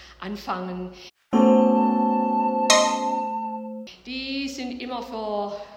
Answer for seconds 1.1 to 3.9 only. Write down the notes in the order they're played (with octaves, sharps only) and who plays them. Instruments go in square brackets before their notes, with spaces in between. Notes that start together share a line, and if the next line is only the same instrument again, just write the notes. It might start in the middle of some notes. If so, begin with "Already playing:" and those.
[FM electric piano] A3 C5 [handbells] B3 C#4 F#4 [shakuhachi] A5
[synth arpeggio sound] D#5 C6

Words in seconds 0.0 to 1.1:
anfangen,